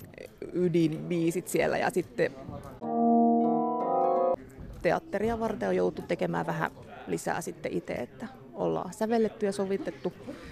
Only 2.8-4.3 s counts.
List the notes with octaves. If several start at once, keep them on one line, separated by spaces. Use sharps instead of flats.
A#2 D#3 A#3
E3 F#5
F#3 C4 D#5 F5
C#5 G#5
B3 C5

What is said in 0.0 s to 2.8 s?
ydinbiisit siellä ja sitten